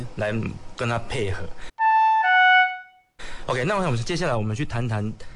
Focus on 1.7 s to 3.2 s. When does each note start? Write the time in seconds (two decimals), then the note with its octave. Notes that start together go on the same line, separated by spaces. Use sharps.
1.81 A5
2.24 F#5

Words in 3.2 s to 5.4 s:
OK，那我想接下来我们去谈谈